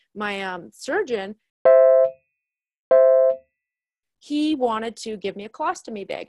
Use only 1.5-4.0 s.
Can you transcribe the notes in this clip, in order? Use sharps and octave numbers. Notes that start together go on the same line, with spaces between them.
C5 E5
C5 E5